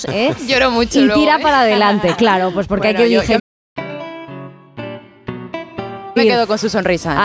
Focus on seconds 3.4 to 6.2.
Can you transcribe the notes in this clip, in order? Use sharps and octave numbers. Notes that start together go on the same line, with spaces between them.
C#3 E3 G3 E4
D4
E4
C#3 F#3
A#2 G3 D4
B2 F#3
E4
A#2 G3 G4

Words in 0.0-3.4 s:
¿eh? Lloro mucho Y luego, tira ¿eh? para adelante, claro, pues porque Bueno, hay que yo- digerir.